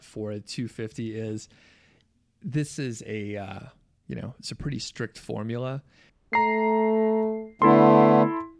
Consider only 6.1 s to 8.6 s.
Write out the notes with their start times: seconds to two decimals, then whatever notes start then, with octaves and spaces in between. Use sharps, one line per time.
6.33 A3 A#5 C7
7.62 D3 A3 B3 D4 E4 A4 C6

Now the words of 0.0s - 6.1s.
for a 250 is this is a uh, you know it's a pretty strict formula